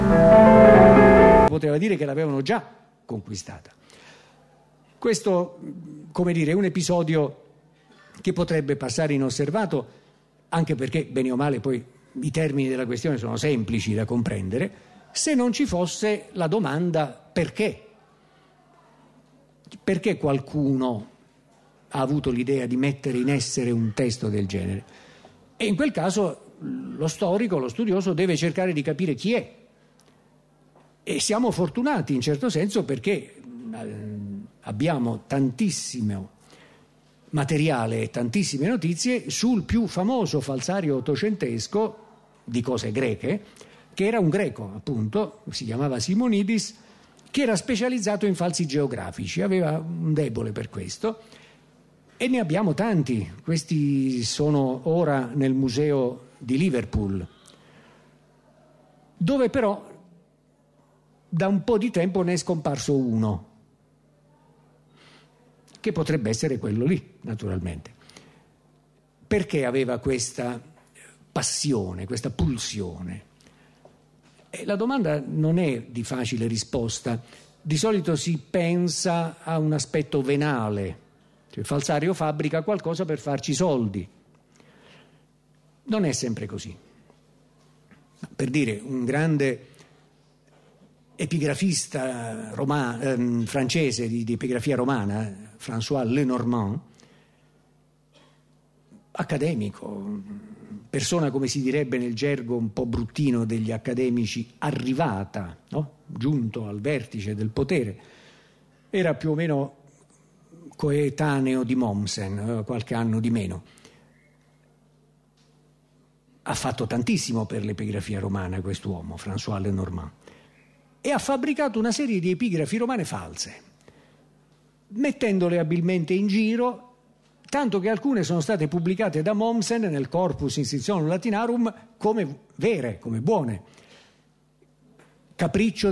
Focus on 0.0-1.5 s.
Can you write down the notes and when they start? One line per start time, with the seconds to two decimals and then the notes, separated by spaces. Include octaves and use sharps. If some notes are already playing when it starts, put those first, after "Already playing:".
Already playing: C2 A3
0.10 E3 E4
0.31 A3
0.46 C5
0.53 C2 A4
0.65 G#4
0.74 C2 F#4
0.96 C3 G#4
1.17 E3 A4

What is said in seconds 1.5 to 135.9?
poteva dire che l'avevano già conquistata. Questo, come dire, è un episodio che potrebbe passare inosservato, anche perché, bene o male, poi i termini della questione sono semplici da comprendere, se non ci fosse la domanda perché. Perché qualcuno ha avuto l'idea di mettere in essere un testo del genere. E in quel caso lo storico, lo studioso deve cercare di capire chi è. E siamo fortunati in certo senso perché eh, abbiamo tantissimo materiale e tantissime notizie sul più famoso falsario ottocentesco di cose greche, che era un greco appunto, si chiamava Simonidis, che era specializzato in falsi geografici, aveva un debole per questo. E ne abbiamo tanti, questi sono ora nel museo di Liverpool, dove però da un po' di tempo ne è scomparso uno, che potrebbe essere quello lì, naturalmente. Perché aveva questa passione, questa pulsione? E la domanda non è di facile risposta. Di solito si pensa a un aspetto venale, cioè Falsario fabbrica qualcosa per farci soldi. Non è sempre così. Per dire, un grande epigrafista roma, ehm, francese di, di, epigrafia romana, François Lenormand, accademico, persona come si direbbe nel gergo un po' bruttino degli accademici, arrivata, no? giunto al vertice del potere, era più o meno coetaneo di Mommsen, eh, qualche anno di meno. Ha fatto tantissimo per l'epigrafia romana quest'uomo, François Lenormand e ha fabbricato una serie di epigrafi romane false, mettendole abilmente in giro, tanto che alcune sono state pubblicate da Mommsen nel Corpus Inscriptionum Latinarum come vere, come buone. Capriccio